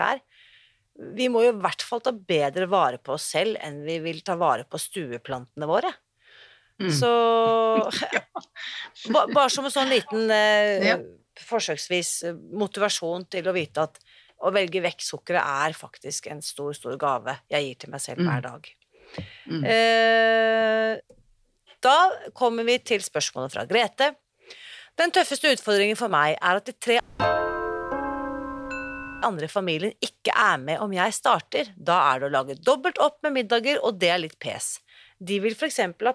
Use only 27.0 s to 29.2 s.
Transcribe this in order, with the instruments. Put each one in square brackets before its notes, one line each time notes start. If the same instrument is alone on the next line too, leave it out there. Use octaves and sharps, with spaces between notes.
[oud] D#4 F4 A4 [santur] C5 D#5 [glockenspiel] B5 E6 G6
[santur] C#4 C5
[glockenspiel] F#6 E7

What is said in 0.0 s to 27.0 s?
er. Vi må jo i hvert fall ta bedre vare på oss selv enn vi vil ta vare på stueplantene våre. Mm. Så Bare som en sånn liten eh, ja. forsøksvis motivasjon til å vite at å velge vekk sukkeret er faktisk en stor, stor gave jeg gir til meg selv hver mm. dag. Mm. Eh, da kommer vi til spørsmålet fra Grete. Den tøffeste utfordringen for meg er at de tre